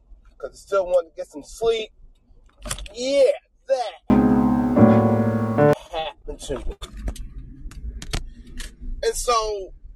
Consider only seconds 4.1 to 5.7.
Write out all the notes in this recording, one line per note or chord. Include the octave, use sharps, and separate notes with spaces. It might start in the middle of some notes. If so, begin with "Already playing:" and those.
Already playing: C#2 B2 G#3 C4 D#4
A2 F#3 A#3 D4
D3